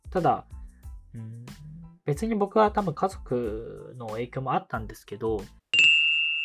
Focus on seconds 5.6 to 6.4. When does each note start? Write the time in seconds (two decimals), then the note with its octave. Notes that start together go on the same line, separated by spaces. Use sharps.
5.74 F7
5.79 E7
5.84 F7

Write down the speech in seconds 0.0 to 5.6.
ただうん別に僕は多分家族の影響もあったんですけど